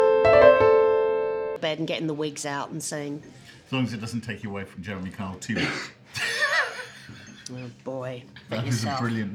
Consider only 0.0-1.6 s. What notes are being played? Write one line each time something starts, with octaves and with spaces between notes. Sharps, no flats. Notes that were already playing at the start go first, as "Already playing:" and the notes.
Already playing: A4 C5
E5
D5
C5
A4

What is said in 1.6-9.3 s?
bed and getting the wigs out and saying, As long as it doesn't take you away from Jeremy Kyle too much. "Oh boy, That is a brilliant